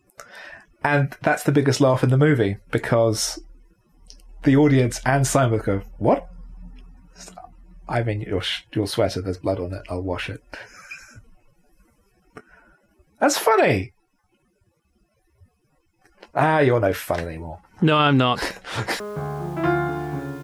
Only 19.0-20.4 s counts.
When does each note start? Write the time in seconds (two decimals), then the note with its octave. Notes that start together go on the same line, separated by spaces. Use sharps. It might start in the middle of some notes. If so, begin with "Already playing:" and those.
Already playing: G#3
19.16 D2
19.40 F3
19.57 E4
19.64 D2 F4
19.88 D3
20.13 C#3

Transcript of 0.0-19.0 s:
and that's the biggest laugh in the movie because the audience and Simon go, "What?" I mean, your sh- your sweater. There's blood on it. I'll wash it. that's funny. Ah, you're no fun anymore. No, I'm not.